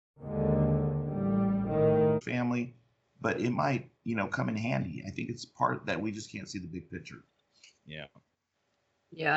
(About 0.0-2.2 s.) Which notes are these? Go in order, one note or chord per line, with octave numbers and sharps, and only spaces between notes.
D#2 D3 G#3
A1 G3
A2 D#3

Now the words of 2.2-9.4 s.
family, but it might, you know, come in handy. I think it's part that we just can't see the big picture. yeah, Yeah,